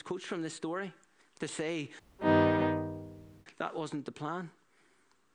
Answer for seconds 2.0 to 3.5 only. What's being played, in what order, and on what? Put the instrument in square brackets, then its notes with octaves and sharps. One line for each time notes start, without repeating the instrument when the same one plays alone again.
[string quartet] G2 D#3 G3 B3 D#4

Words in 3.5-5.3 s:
that wasn't the plan.